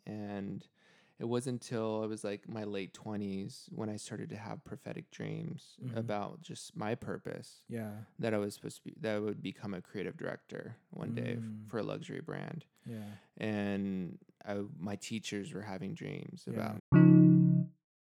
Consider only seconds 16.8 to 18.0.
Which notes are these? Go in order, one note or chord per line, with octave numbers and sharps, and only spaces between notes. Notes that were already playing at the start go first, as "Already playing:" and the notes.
C#3 F3 D#4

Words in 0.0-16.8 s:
And it wasn't until I was like my late twenties when I started to have prophetic dreams Mhm. about just my purpose Yeah. that I was supposed to be that I would become a creative director one day f- Mm. for a luxury brand. Yeah. And I, my teachers were having dreams about Yeah.